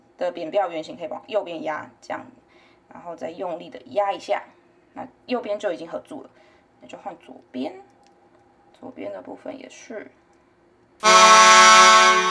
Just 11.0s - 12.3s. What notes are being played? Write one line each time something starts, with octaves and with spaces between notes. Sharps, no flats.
F#3 A3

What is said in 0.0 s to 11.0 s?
的扁掉圆形可以往右边压，这样，然后再用力的压一下，那右边就已经合住了。那就换左边，左边的部分也是